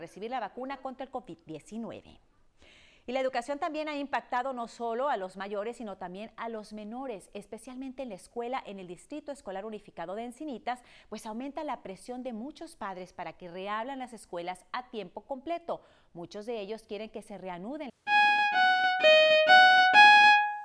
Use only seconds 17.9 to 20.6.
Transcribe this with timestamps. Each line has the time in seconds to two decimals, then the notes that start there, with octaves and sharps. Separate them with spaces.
18.09 G#5
18.54 F#5
19.01 D#5
19.48 F#5
19.94 G#5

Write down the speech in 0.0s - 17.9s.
recibir la vacuna contra el COVID-19. Y la educación también ha impactado no solo a los mayores, sino también a los menores, especialmente en la escuela, en el Distrito Escolar Unificado de Encinitas, pues aumenta la presión de muchos padres para que reablan las escuelas a tiempo completo. Muchos de ellos quieren que se reanuden